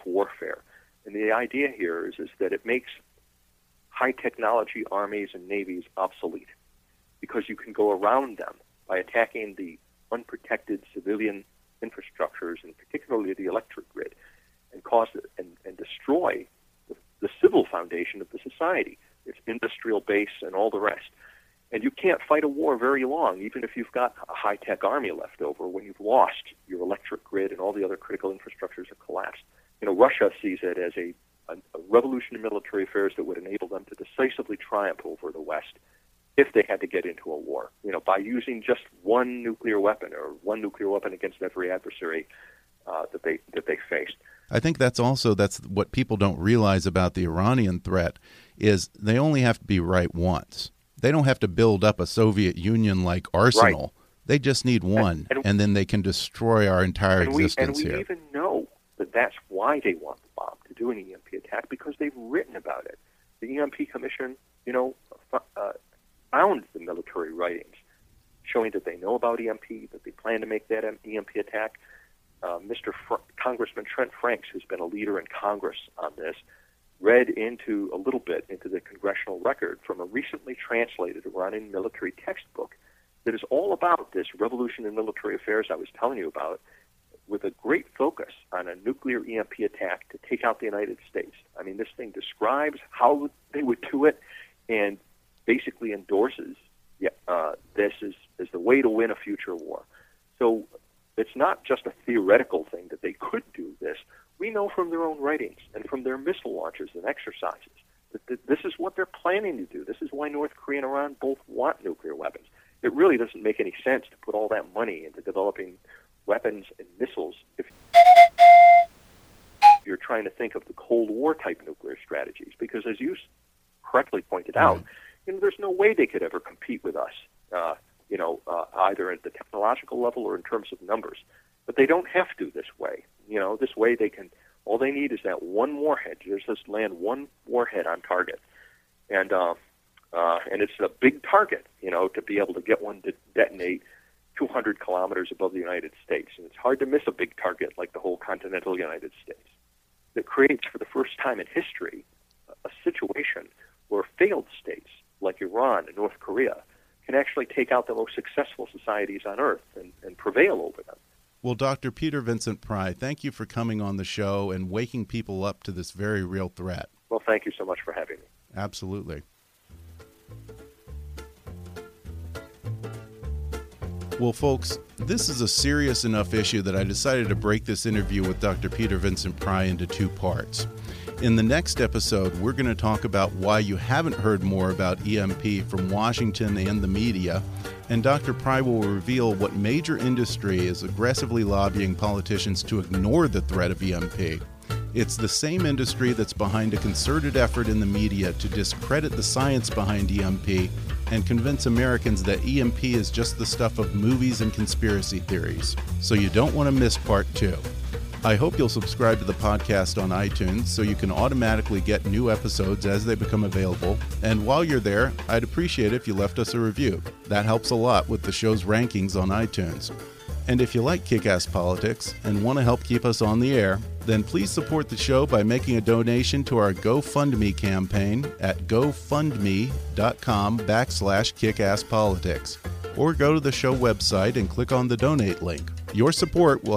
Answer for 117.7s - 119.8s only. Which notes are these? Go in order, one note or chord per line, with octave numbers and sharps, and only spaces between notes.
F5
F#5
F5
F5
G#5